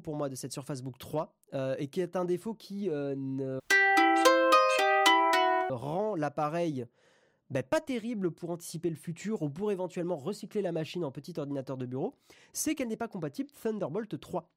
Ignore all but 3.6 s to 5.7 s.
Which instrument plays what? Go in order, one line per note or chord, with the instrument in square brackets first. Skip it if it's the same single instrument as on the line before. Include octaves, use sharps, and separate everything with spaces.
[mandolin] G4
E4
C5
D#5
G4
E4
F#4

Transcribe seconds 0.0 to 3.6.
pour moi de cette Surface Book 3, euh, et qui est un défaut qui ne